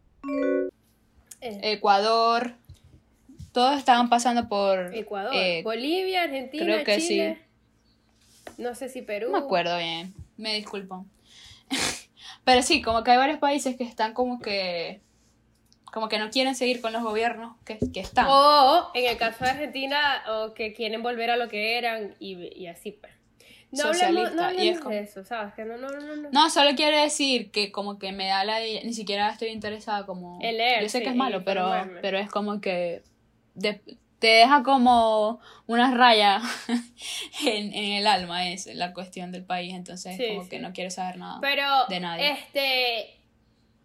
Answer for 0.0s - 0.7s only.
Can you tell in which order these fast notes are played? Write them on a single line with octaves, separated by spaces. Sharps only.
C#4 D5 C5 B4 F#4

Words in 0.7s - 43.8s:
Eh, Ecuador. Todos estaban pasando por... Ecuador, eh, Bolivia, Argentina, creo que Chile. No sé si Perú. No me acuerdo bien, me disculpan. Pero sí, como que hay varios países que están como que... Como que no quieren seguir con los gobiernos que, que están. O en el caso de Argentina, o que quieren volver a lo que eran y, y así pues. No Socialista, y es como- de eso, ¿sabes? Que no, no, no, no. No, solo quiere decir que como que me da la... Ni siquiera estoy interesada como... En leer, Yo sé sí, que es malo, pero, pero es como que... de- te deja como una raya en, en el alma, es la cuestión del país. Entonces Sí, como sí. que no quiero saber nada. Pero, de nadie. este.